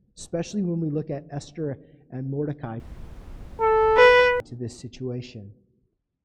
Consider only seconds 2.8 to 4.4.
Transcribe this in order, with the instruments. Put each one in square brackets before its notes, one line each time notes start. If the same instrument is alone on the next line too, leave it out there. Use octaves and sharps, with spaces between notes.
[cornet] A4
[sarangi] B4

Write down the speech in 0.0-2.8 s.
especially when we look at Esther and Mordecai